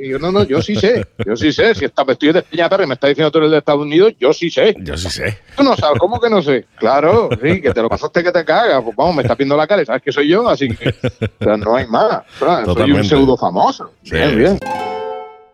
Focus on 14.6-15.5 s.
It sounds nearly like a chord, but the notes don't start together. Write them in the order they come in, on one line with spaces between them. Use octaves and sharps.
C5 G#5 A5 F#5 A4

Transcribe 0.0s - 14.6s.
Digo, no, no, yo sí sé. Yo sí sé. Si está, estoy de Peñaperro y me está diciendo tú eres de Estados Unidos, yo sí sé. Yo sí sé. Tú no sabes, ¿cómo que no sé? Claro, sí, que te lo pasaste que te cagas. Pues vamos, me está viendo la cara y sabes que soy yo, así que o sea, no hay más. O sea, soy un pseudo famoso. Sí, bien, bien.